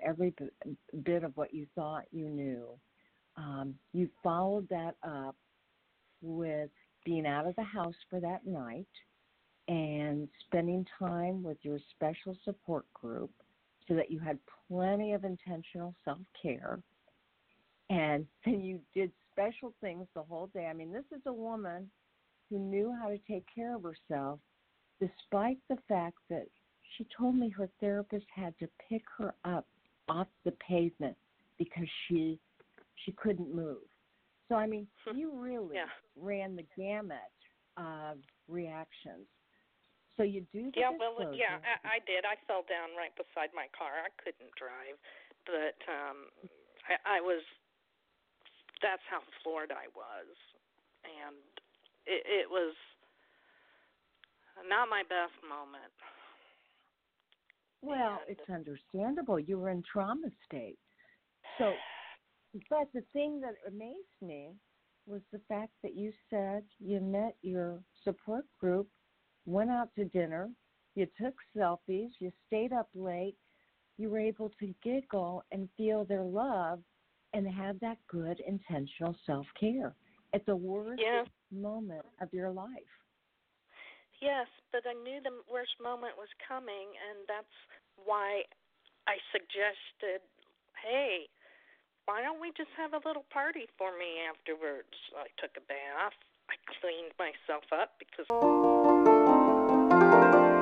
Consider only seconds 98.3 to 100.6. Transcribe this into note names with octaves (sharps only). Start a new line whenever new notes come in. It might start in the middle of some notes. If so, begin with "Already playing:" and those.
Already playing: A#3
D4 F4
A#3
D4 F4
A3 A4
C4 D#4
A3
C4 D#4
F3 F4
G4
A3 D4 A#4
C5
F3 D5